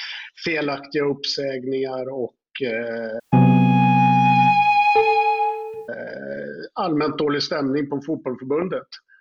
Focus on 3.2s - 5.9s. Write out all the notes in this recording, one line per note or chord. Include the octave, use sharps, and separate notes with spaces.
C3 F#3 B3 G#5
A4